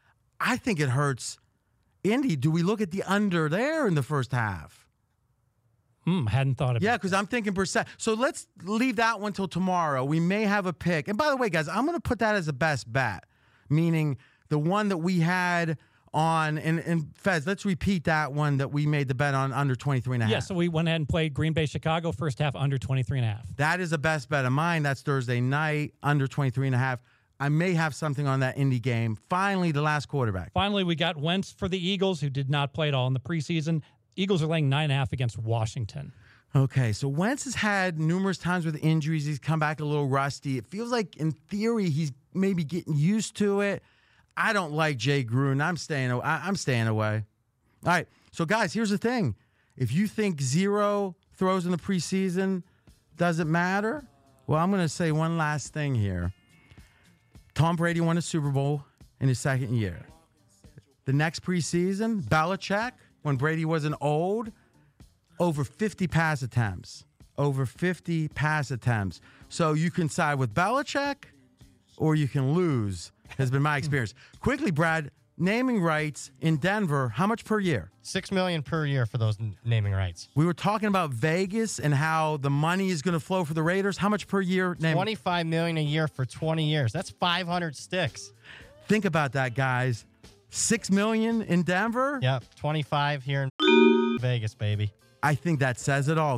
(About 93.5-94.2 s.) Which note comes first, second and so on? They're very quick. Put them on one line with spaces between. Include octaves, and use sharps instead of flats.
D#4 F#4 G4 A#3